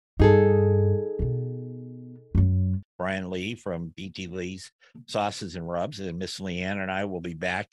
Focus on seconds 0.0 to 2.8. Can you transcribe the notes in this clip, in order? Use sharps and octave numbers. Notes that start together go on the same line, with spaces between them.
G2 D#4 G#4 A4
B2 B3
F#2 F#3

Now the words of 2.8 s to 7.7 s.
Brian Lee from BT Lee's Sauces and Rubs, and Miss Leanne and I will be back